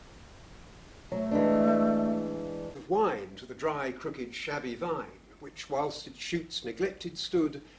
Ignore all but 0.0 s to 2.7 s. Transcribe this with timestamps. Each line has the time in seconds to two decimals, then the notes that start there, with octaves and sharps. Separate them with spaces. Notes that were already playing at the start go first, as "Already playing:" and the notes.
1.12 F#3 A3
1.31 E3 G#3 D4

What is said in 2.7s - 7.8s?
of wine to the dry, crooked, shabby vine, which, whilst its shoots neglected stood,